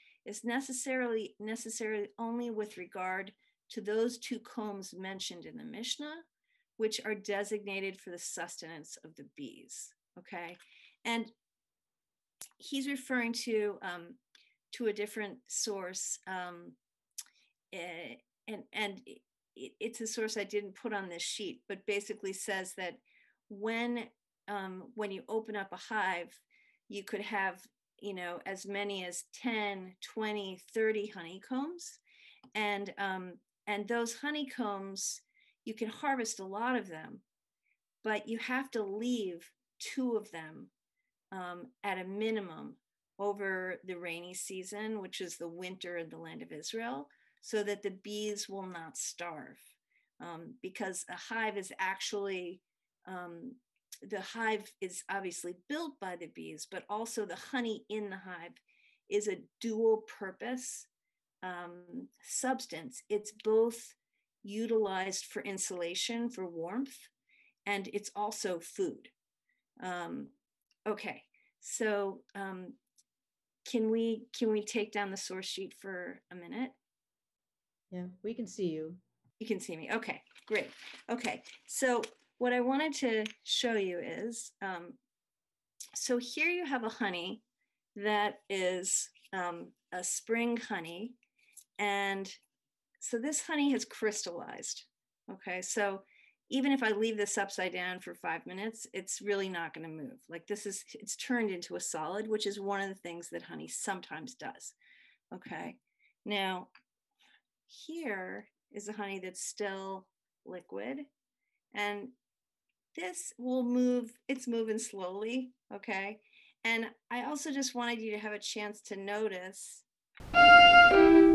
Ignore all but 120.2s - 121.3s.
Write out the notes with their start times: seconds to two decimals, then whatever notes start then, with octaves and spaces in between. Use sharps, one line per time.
120.36 F5 F6
120.94 E4 G4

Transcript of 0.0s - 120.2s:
is necessarily necessarily only with regard to those two combs mentioned in the Mishnah, which are designated for the sustenance of the bees. Okay, and he's referring to um, to a different source. Um, eh, and and it's a source I didn't put on this sheet, but basically says that when um, when you open up a hive, you could have you know as many as 10 20 30 honeycombs and um, and those honeycombs you can harvest a lot of them but you have to leave two of them um, at a minimum over the rainy season, which is the winter in the land of Israel, so that the bees will not starve. Um, because a hive is actually, um, the hive is obviously built by the bees, but also the honey in the hive is a dual purpose um, substance. It's both utilized for insulation, for warmth, and it's also food. Um, okay, so um, can we can we take down the source sheet for a minute? Yeah, we can see you. You can see me. Okay, great. Okay, so what I wanted to show you is, um, so here you have a honey that is um, a spring honey. And so this honey has crystallized. Okay, so even if I leave this upside down for five minutes, it's really not going to move. Like this is, it's turned into a solid, which is one of the things that honey sometimes does. Okay. Now, here is a honey that's still liquid. And this will move, it's moving slowly. Okay. And I also just wanted you to have a chance to notice